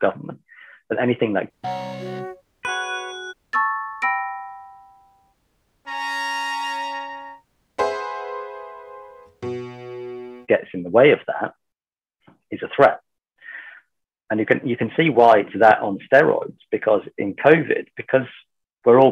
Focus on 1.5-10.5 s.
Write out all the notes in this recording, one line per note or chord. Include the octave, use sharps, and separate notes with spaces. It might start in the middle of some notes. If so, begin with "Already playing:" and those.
C2 C#5 F#5 A#5
F#4
G#3 F#4 B4 C#5 F#5 F#6
A5 C#6 E6 A6
G5 B5 E6 A#6 D7
C#4 A#5
G#4 B4 C5 E5 F#5
B2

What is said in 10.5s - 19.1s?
gets in the way of that is a threat. And you can you can see why it's that on steroids because in COVID, because we're all